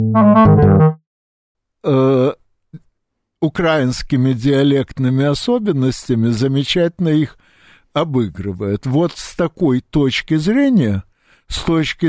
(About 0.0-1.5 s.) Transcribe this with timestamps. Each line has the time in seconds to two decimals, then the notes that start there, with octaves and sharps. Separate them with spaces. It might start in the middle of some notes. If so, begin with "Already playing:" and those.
Already playing: A2
0.14 A3
0.22 G#3
0.34 A3
0.45 G#2 D#3
0.56 D3
0.62 G2 D#3
0.79 D#3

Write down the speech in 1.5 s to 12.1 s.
э, украинскими диалектными особенностями, замечательно их обыгрывает. Вот с такой точки зрения, с точки